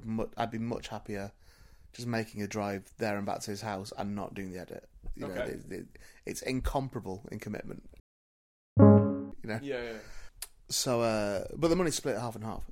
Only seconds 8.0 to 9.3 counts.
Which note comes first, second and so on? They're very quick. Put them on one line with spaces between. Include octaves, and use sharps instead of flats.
G#2 C#4 G#3